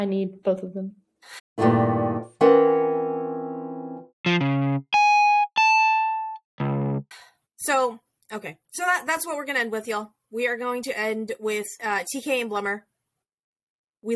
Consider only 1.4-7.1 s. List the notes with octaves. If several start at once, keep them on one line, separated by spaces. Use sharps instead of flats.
G2 A#2 D3 D#3 A3 E4
E3 C4 C#4 F4 A#4 F#5
F3
C#3
G#5
A5
C#2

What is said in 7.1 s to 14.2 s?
So Okay, so that, that's what we're gonna end with, y'all. We are going to end with uh, TK and Blummer. We